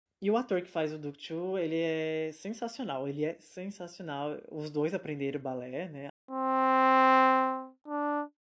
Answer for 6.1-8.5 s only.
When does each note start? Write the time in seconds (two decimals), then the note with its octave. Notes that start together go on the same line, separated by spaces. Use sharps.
6.31 C4
7.88 D4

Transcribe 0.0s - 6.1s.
E o ator que faz o Duk Chu, ele é sensacional, ele é sensacional. Os dois aprenderam balé, né?